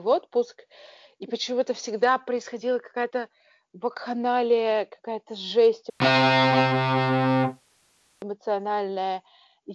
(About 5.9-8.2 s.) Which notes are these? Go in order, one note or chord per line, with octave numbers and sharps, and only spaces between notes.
C3 E5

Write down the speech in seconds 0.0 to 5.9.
в отпуск, и почему-то всегда происходила какая-то вакханалия, какая-то жесть